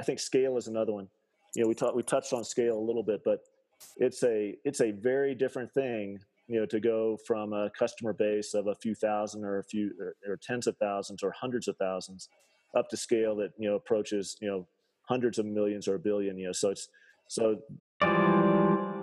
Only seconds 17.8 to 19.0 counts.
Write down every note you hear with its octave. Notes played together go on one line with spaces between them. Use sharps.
E3 F3 G3 G#3 D5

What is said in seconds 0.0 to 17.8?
I think scale is another one. You know, we talked we touched on scale a little bit, but it's a it's a very different thing you know to go from a customer base of a few thousand or a few or, or, tens of thousands or hundreds of thousands up to scale that you know approaches you know hundreds of millions or a billion you know so it's so